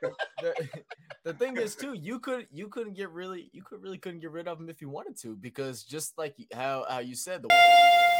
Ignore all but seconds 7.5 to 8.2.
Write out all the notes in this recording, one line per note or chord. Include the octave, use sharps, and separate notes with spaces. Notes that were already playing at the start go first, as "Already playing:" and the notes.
Already playing: F5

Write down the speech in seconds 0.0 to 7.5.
the, the thing is too, you could you couldn't get really you could really couldn't get rid of him if you wanted to because just like how how you said the